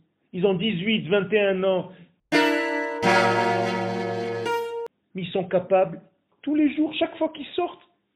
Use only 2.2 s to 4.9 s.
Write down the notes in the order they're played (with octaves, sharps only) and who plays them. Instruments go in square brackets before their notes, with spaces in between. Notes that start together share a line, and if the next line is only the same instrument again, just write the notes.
[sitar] D4 E4 A#4
A2 F#3 A#3
A#4